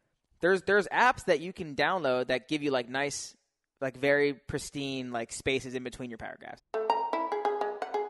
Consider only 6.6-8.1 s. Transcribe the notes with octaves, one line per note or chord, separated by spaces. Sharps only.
A3
A#5
E4
G#4
G#4
G#3
F#5
G#4